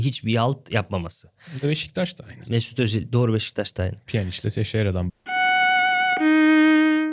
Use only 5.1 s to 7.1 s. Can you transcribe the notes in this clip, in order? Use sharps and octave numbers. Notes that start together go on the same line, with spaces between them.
F#5
D#4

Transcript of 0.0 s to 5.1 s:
hiçbir alt yapmaması. De Beşiktaş da aynı. Mesut Özil, doğru Beşiktaş'ta aynı. Piyaniç'te Teixeira'dan